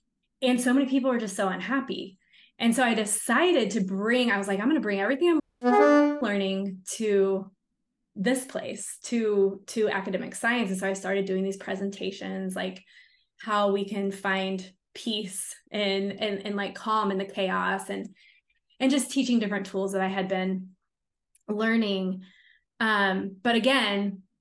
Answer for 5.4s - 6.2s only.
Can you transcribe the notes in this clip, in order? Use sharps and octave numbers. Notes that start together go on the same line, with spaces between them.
B3
G#4
D4